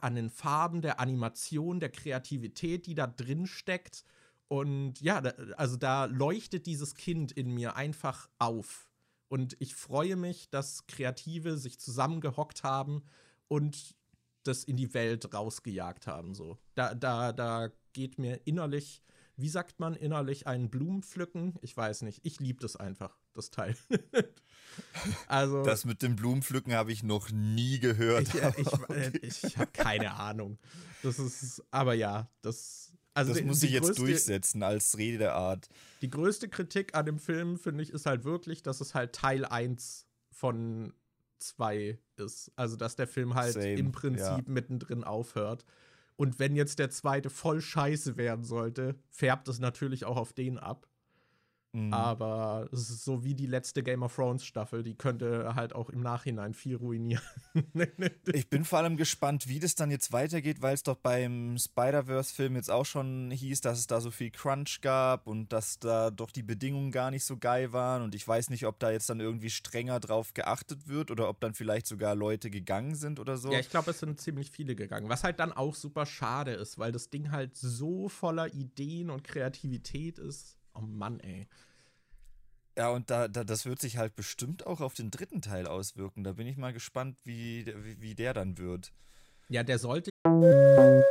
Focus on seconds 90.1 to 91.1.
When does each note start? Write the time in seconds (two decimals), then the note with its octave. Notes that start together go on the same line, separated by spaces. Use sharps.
90.25 E3
90.42 C5
90.52 C#3 C#5
90.78 C3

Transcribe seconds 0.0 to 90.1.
an den Farben der Animation, der Kreativität, die da drin steckt. Und ja, also da leuchtet dieses Kind in mir einfach auf. Und ich freue mich, dass Kreative sich zusammengehockt haben und das in die Welt rausgejagt haben. So. Da, da, da geht mir innerlich wie sagt man innerlich, einen Blumen pflücken? Ich weiß nicht. Ich liebe das einfach, das Teil. also. Das mit dem Blumenpflücken habe ich noch nie gehört. Ich, äh, ich, äh, ich habe keine Ahnung. Das ist, aber ja, das. Also das muss ich jetzt größte, durchsetzen als Redeart. Die größte Kritik an dem Film, finde ich, ist halt wirklich, dass es halt Teil 1 von 2 ist. Also, dass der Film halt Same, im Prinzip ja. mittendrin aufhört. Und wenn jetzt der zweite voll scheiße werden sollte, färbt es natürlich auch auf den ab. Mhm. Aber es ist so wie die letzte Game of Thrones Staffel, die könnte halt auch im Nachhinein viel ruinieren. ich bin vor allem gespannt, wie das dann jetzt weitergeht, weil es doch beim Spider-Verse-Film jetzt auch schon hieß, dass es da so viel Crunch gab und dass da doch die Bedingungen gar nicht so geil waren. Und ich weiß nicht, ob da jetzt dann irgendwie strenger drauf geachtet wird oder ob dann vielleicht sogar Leute gegangen sind oder so. Ja, ich glaube, es sind ziemlich viele gegangen. Was halt dann auch super schade ist, weil das Ding halt so voller Ideen und Kreativität ist. Oh Mann, ey. Ja, und da, da, das wird sich halt bestimmt auch auf den dritten Teil auswirken. Da bin ich mal gespannt, wie, wie, wie der dann wird. Ja, der sollte